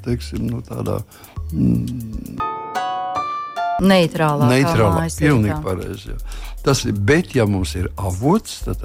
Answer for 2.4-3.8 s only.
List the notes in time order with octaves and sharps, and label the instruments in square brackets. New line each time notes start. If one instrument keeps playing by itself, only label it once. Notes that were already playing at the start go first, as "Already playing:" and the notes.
Already playing: [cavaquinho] A4 [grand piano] D#6
[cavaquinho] C#5 F#5 B5
[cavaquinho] D5 [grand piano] D6
[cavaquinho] F5 A5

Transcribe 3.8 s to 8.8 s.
neitrālā. Neitrālā, pilnīgi pareizi. Tas ir, bet, ja mums ir avots, tad